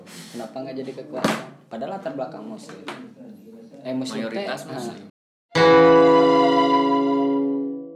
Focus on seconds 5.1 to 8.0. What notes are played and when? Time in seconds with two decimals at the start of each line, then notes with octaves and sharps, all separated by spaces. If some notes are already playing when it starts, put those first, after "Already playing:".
5.55 C#3 E3 F#4 F5 B5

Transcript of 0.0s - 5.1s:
Kenapa nggak jadi kekuatan? Padahal latar belakang muslim. Eh muslim Mayoritas nah, muslim.